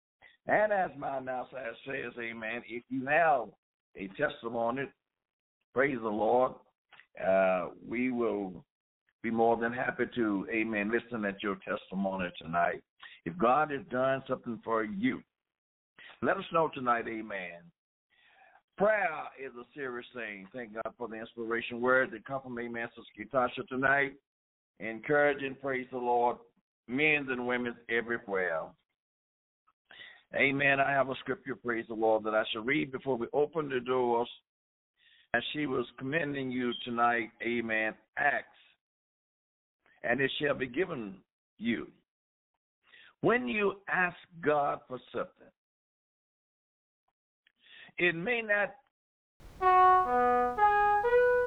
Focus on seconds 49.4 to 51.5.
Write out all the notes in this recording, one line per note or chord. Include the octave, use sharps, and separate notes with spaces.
F#4
B3
G#4
B4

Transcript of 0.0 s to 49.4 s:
And as my announcer says, amen, if you have a testimony, praise the Lord, uh, we will be more than happy to, amen, listen at your testimony tonight. If God has done something for you, let us know tonight, amen. Prayer is a serious thing. Thank God for the inspiration word that come from Amen, Sister Tasha tonight. Encourage and praise the Lord, men and women everywhere. Amen. I have a scripture, praise the Lord, that I shall read before we open the doors. And she was commending you tonight, amen, Acts, and it shall be given you. When you ask God for something, it may not